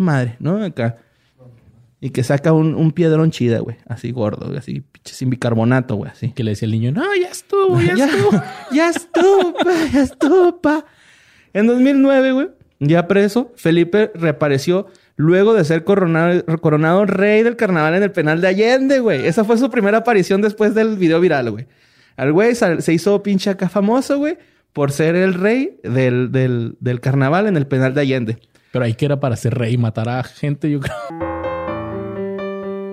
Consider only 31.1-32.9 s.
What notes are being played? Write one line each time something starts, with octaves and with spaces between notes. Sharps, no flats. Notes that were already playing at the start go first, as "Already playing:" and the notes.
Already playing: E3
E2 C5
E2 C5
A2 D5
G3
G3
G3 D5
G3